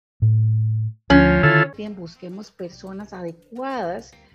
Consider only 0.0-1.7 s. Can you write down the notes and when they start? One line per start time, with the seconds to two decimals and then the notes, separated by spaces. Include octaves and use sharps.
0.22 A2
1.10 D2 F3 C#4
1.43 D3 D#3 E4 F4 A4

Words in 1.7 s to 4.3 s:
bien, busquemos personas adecuadas